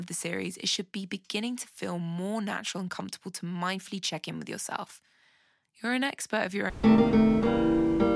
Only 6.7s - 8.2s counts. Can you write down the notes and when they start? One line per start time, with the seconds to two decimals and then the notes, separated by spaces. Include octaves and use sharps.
6.83 C3 D#3 G3 A3
6.98 A#3
7.13 A3
7.42 C#3 E3 G3 A#3
8.00 G3 A#3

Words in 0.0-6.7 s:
of the series, it should be beginning to feel more natural and comfortable to mindfully check in with yourself. You're an expert of your